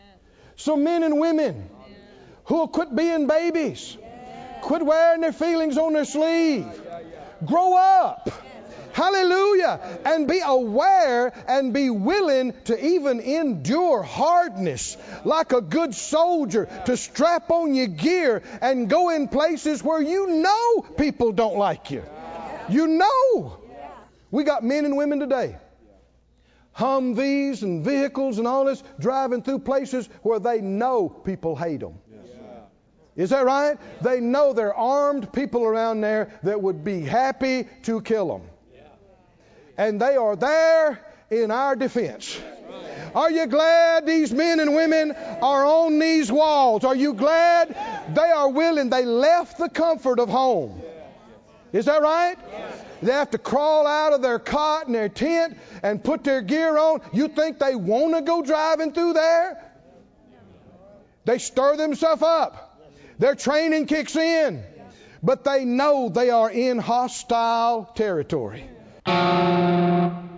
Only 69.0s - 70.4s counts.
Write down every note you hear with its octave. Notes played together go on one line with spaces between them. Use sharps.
F3 F#3